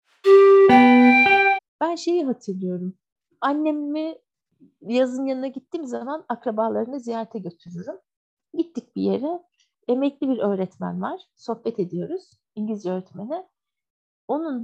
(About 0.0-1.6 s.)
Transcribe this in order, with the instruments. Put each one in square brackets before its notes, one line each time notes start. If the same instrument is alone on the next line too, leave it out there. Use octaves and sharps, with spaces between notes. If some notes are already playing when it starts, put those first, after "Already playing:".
[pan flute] G4
[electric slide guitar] B3 [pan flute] G5
[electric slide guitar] G4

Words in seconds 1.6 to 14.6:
Ben şeyi hatırlıyorum. Annemi yazın yanına gittiğim zaman akrabalarını ziyarete götürürüm. Gittik bir yere. Emekli bir öğretmen var. Sohbet ediyoruz. İngilizce öğretmeni. Onun